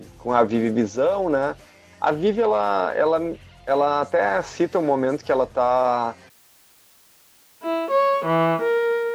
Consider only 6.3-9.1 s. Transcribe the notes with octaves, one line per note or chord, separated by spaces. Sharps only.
E4
C#5
E3
A#4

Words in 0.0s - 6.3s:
com a Vivi Visão, né? A Vivi, ela, ela, ela até cita um momento que ela tá.